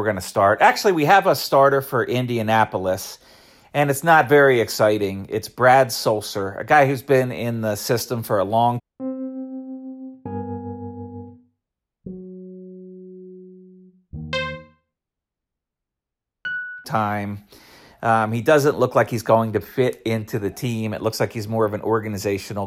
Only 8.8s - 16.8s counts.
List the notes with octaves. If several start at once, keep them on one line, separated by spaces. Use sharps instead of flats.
C4
G2 B3 A#4 G#5
F#3
E2 D#3 A#3
C5
F#6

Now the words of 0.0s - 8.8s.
going to start. Actually, we have a starter for Indianapolis, and it's not very exciting. It's Brad Sulser, a guy who's been in the system for a long